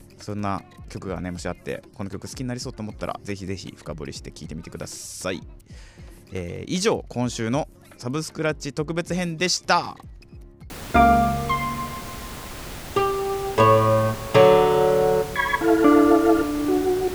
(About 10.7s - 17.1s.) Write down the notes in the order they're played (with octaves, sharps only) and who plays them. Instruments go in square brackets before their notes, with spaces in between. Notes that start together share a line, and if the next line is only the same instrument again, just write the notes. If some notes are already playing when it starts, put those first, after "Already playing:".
[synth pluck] C#2 A#3 D6 [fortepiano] F5
[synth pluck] C6
[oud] G4
A2 C#5
D3 F#3
[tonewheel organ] B5 C#6 G#6
E4 A4 F5
[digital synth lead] D4
[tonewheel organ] F#4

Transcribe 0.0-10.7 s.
そんな曲がねもしあってこの曲好きになりそうと思ったらぜひぜひ深掘りして聞いてみてください、えー以上今週のサブスクラッチ特別編でした。